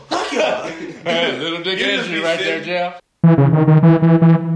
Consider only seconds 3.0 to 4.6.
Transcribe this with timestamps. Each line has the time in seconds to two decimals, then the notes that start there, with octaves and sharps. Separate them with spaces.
3.24 E3
3.38 C#3
3.53 D#3
3.67 D#3
3.83 E3
4.02 E3
4.22 E3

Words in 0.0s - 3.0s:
Fuck you! Hey, little dick You just energy be right there, Jeff.